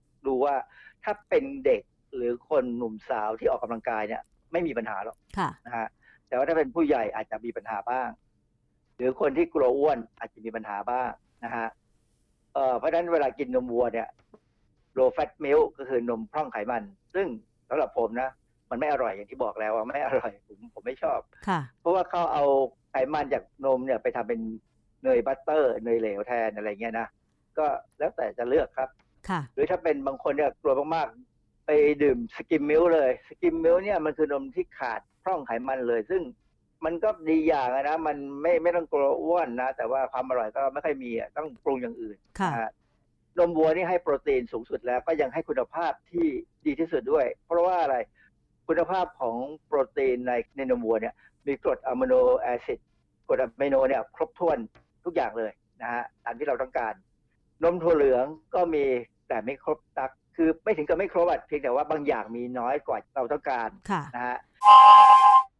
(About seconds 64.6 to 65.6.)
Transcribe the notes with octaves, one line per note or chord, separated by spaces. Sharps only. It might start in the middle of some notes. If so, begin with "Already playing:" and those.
G5 G#5 C6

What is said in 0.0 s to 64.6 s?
ดูว่าถ้าเป็นเด็กหรือคนหนุ่มสาวที่ออกกำลังกายเนี่ยไม่มีปัญหาหรอกค่ะนะฮะแต่ว่าถ้าเป็นผู้ใหญ่อาจจะมีปัญหาบ้างหรือคนที่กลัวอ้วนอาจจะมีปัญหาบ้างนะฮะเอ่อเพราะฉะนั้นเวลากินนมวัวเนี่ย low fat milk ก็คือนมพร่องไขมัน ซึ่งสำหรับผมนะมันไม่อร่อยอย่างที่บอกแล้วว่าไม่อร่อยผมผมไม่ชอบค่ะเพราะว่าเขาเอาไขมันจากนมเนี่ยไปทำเป็น เนย butter เนยเหลวแทนอะไรเงี้ยนะ ก็แล้วแต่จะเลือกครับค่ะหรือถ้าเป็นบางคนเนี่ยกลัวมากๆ ไป ดื่ม skim milk เลย skim milk เนี่ยมันคือนมที่ขาดพร่องไขมันเลย ซึ่ง มันก็ดีอย่างอะนะ มันไม่ไม่ต้องกลัวอ้วนนะ แต่ว่าความอร่อยก็ไม่ค่อยมีอะต้องปรุงอย่างอื่นค่ะนะฮะนมวัวนี่ให้โปรตีนสูงสุดแล้วก็ยังให้คุณภาพที่ดีที่สุดด้วย เพราะว่าอะไรคุณภาพของโปรตีนในในนมวัวเนี่ยมีกรดอะมิโนแอซิดกรดอะมิโนเนี่ย ครบถ้วนทุกอย่างเลยนะฮะตามที่เราต้องการนมถั่วเหลืองก็มีแต่ไม่ครบตักคือไม่ถึงกับไม่ครบอะเพียงแต่ว่าบางอย่างมีน้อยกว่าเราต้องการค่ะนะฮะ